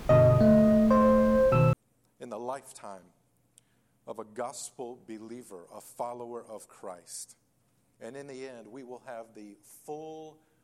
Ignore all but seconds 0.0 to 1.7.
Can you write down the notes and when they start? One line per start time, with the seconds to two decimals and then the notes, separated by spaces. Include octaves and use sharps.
0.09 G2 B2 D3 D#5
0.41 A3
0.90 C5
1.52 B2 D#3 E6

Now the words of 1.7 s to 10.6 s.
in the lifetime of a gospel believer, a follower of Christ. And in the end, we will have the full